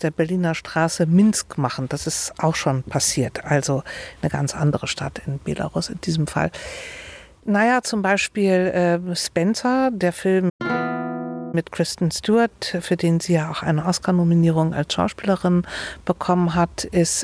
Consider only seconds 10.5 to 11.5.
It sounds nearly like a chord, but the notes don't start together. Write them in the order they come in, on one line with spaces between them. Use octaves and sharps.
F4 E3 B3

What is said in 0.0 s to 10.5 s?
der Berliner Straße Minsk machen. Das ist auch schon passiert. Also eine ganz andere Stadt in Belarus in diesem Fall. Naja, zum Beispiel äh, Spencer, der Film